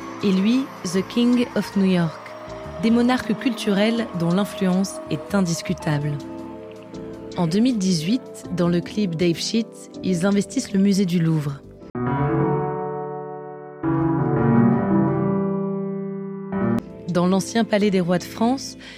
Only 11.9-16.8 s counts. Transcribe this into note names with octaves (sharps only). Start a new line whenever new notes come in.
B2
C#3
D3
E3
D3 F#3
C#3 E3
C#3 E3
B2 D3
A#2 C#3
G2 B2
G2
C#3 E3
E3 G3
G2
A#2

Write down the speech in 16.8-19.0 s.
Dans l'ancien palais des rois de France,